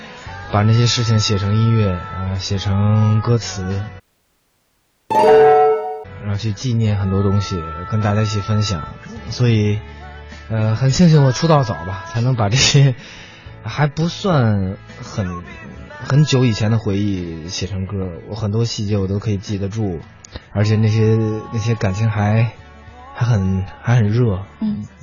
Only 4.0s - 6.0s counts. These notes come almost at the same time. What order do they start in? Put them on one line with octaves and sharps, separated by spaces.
A5 D#5 A#5 A4 F#5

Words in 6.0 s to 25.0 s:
然后去纪念很多东西，跟大家一起分享。所以，呃，很庆幸我出道早吧，才能把这些还不算很很久以前的回忆写成歌。我很多细节我都可以记得住，而且那些那些感情还还很还很热，嗯，